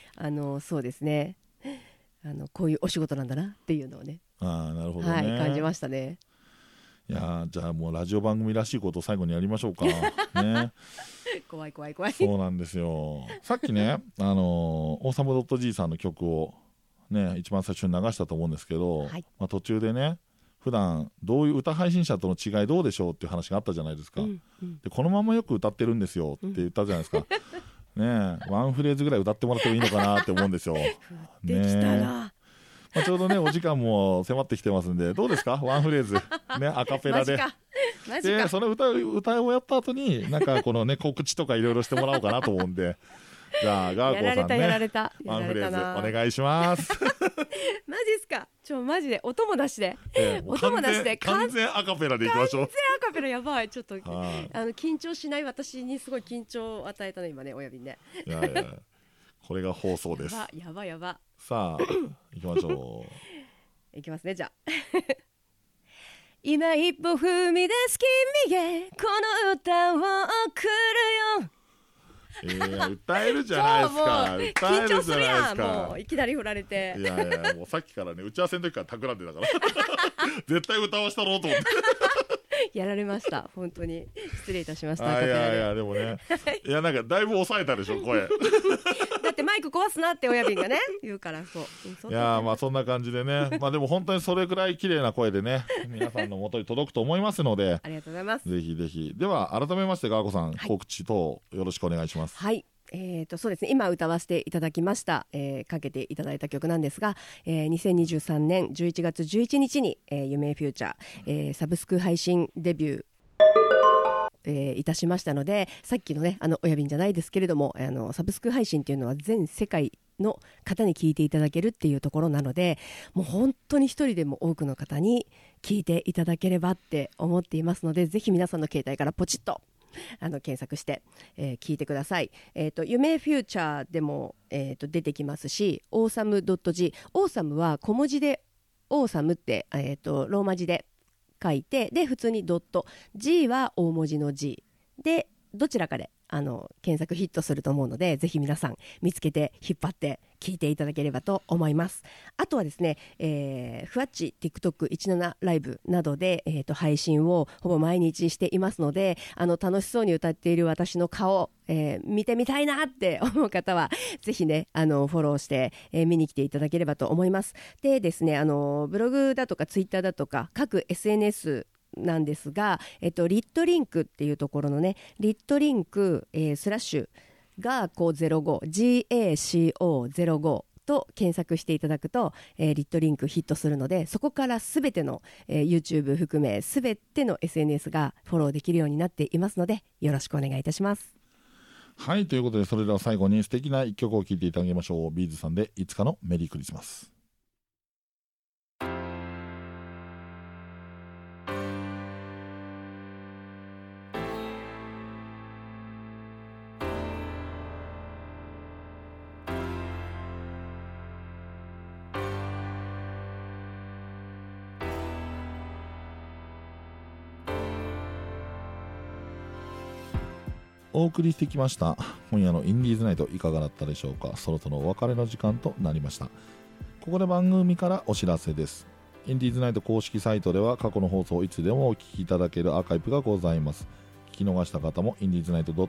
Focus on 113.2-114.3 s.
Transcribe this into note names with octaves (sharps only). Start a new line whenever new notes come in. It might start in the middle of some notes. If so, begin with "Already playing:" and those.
D#5
A4
C5
C6
A5